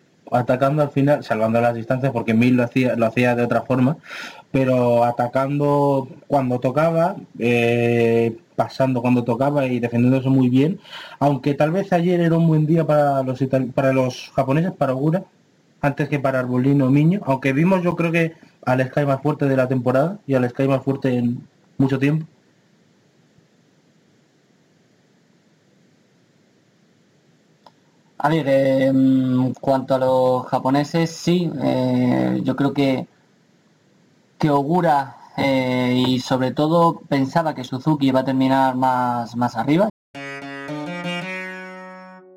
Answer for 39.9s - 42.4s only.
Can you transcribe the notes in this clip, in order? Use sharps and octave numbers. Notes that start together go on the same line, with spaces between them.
C#3
C#3
D3
F3
F3
F#3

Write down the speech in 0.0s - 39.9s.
atacando al final, salvando las distancias porque Mil lo hacía, lo hacía de otra forma, pero atacando cuando tocaba, eh, pasando cuando tocaba y defendiéndose muy bien, aunque tal vez ayer era un buen día para los para los japoneses, para Ogura, antes que para Arbolino Miño, aunque vimos yo creo que al Sky más fuerte de la temporada y al Sky más fuerte en mucho tiempo. A ver, en cuanto a los japoneses, sí, eh, yo creo que, que Ogura eh, y sobre todo pensaba que Suzuki iba a terminar más, más arriba.